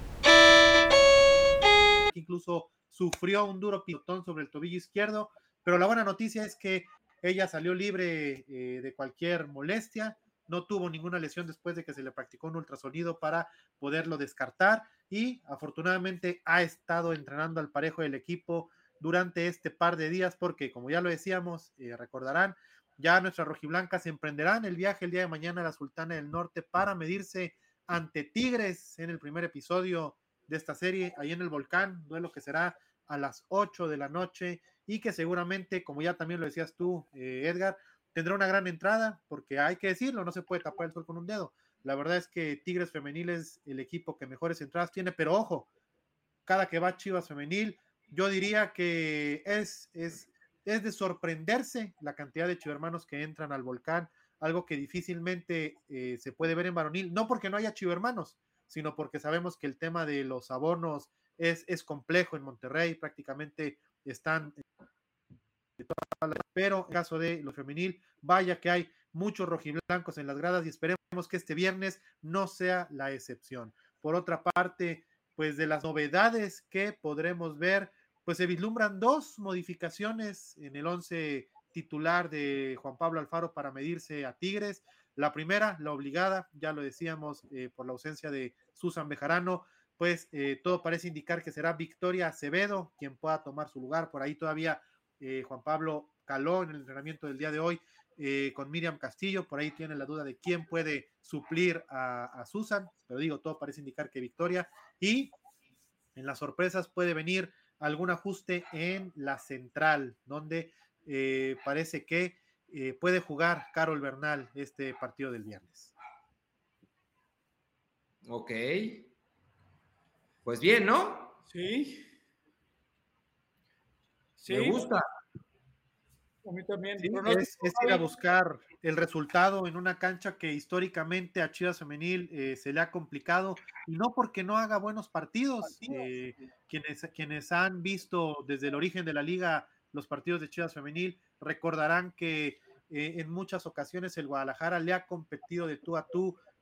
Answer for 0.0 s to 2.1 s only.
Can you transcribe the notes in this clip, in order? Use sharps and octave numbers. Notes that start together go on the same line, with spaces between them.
E4 D5
C#5
G#4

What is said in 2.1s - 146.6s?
que incluso sufrió un duro pilotón sobre el tobillo izquierdo, pero la buena noticia es que ella salió libre eh, de cualquier molestia, no tuvo ninguna lesión después de que se le practicó un ultrasonido para poderlo descartar y afortunadamente ha estado entrenando al parejo del equipo durante este par de días porque como ya lo decíamos, eh, recordarán, ya nuestras rojiblancas emprenderán el viaje el día de mañana a la Sultana del Norte para medirse ante Tigres en el primer episodio de esta serie, ahí en el volcán, duelo que será a las 8 de la noche y que seguramente, como ya también lo decías tú, eh, Edgar, tendrá una gran entrada, porque hay que decirlo, no se puede tapar el sol con un dedo. La verdad es que Tigres Femenil es el equipo que mejores entradas tiene, pero ojo, cada que va Chivas Femenil, yo diría que es, es, es de sorprenderse la cantidad de chivermanos que entran al volcán, algo que difícilmente eh, se puede ver en varonil, no porque no haya chivermanos, sino porque sabemos que el tema de los abonos es, es complejo en Monterrey, prácticamente están pero en caso de lo femenil, vaya que hay muchos rojiblancos en las gradas y esperemos que este viernes no sea la excepción. Por otra parte, pues de las novedades que podremos ver, pues se vislumbran dos modificaciones en el once titular de Juan Pablo Alfaro para medirse a Tigres. La primera, la obligada, ya lo decíamos eh, por la ausencia de Susan Bejarano, pues eh, todo parece indicar que será Victoria Acevedo quien pueda tomar su lugar. Por ahí todavía eh, Juan Pablo caló en el entrenamiento del día de hoy eh, con Miriam Castillo. Por ahí tiene la duda de quién puede suplir a, Susan, pero digo, todo parece indicar que Victoria. Y en las sorpresas puede venir algún ajuste en la central, donde parece que puede jugar Carol Bernal este partido del viernes. Ok, pues bien, ¿no? Sí. Sí. Me gusta. A mí también. es, ir a buscar el resultado en una cancha que históricamente a Chivas Femenil eh, se le ha complicado, y no porque no haga buenos partidos. Eh, quienes, quienes han visto desde el origen de la liga los partidos de Chivas Femenil recordarán que eh, en muchas ocasiones el Guadalajara le ha competido de tú a tú